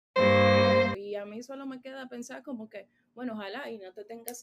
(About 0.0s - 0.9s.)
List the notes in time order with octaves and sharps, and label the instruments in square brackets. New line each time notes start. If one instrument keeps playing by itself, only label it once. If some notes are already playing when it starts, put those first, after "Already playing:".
[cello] G2 A#3 [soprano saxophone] C5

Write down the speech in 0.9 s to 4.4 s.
Y a mí solo me queda pensar como que, bueno, ojalá y no te tengas